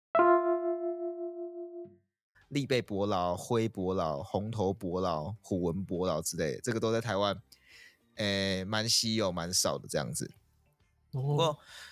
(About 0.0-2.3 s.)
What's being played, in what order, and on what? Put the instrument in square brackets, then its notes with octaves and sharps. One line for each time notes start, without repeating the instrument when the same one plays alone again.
[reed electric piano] F4 E5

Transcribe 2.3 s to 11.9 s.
栗背伯劳、灰伯劳、红头伯劳、虎纹伯劳之类的，这个都在台湾，诶、蛮稀有、蛮少的这样子。哦、不过，